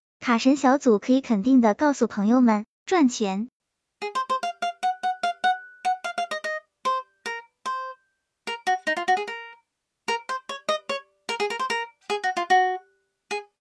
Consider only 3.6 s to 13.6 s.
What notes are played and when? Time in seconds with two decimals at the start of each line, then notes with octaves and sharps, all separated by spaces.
4.02 G#4
4.15 C5
4.30 C5
4.43 F5
4.62 F5
4.83 F#5
5.03 F#5
5.23 F5
5.44 F#5
5.85 F#5
6.04 F5
6.18 F5
6.31 D#5
6.44 D#5
6.85 C5
7.26 A#4
7.66 C5
8.47 A#4
8.67 F#4
8.87 D#4
8.97 F4
9.08 F#4
9.17 G#4
9.28 A#4
10.08 A#4
10.29 C5
10.49 C#5
10.69 D#5
10.89 C#5
11.29 A#4
11.40 G#4
11.50 A#4
11.59 C5
11.70 A#4
12.10 G#4
12.24 F#4
12.37 F4
12.50 F#4
13.31 G#4